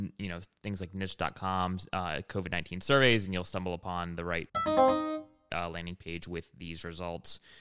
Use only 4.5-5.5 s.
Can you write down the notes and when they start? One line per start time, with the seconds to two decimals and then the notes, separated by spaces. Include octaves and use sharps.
4.55 E5
4.66 D#4
4.77 C4
4.88 D#4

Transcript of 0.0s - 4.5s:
you know things like niche.com uh, COVID nineteen surveys, and you'll stumble upon the right